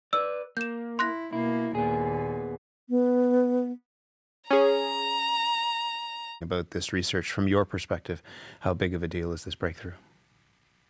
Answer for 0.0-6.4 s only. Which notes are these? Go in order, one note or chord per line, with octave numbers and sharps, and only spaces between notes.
B4 D5 E6
A#3 G6 E7
E4 C6 F#6 A#6
B2 A#3 E4
D#2 A#2 B3 G#4
B3
C#4 G#4 A#5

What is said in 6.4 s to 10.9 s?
about this research. From your perspective, how big of a deal is this breakthrough?